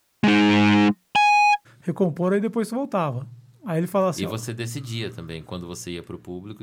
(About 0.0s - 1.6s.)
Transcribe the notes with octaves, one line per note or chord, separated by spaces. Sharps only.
G#3 D#4
G#5